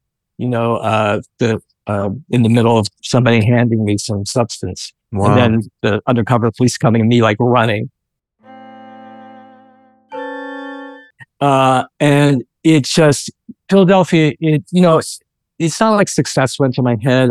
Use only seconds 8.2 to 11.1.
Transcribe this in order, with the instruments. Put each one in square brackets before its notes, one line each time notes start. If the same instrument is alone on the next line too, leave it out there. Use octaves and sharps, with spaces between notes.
[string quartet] A2 C4
[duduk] C#4 [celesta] B4 C5 A5 [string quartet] G6 A6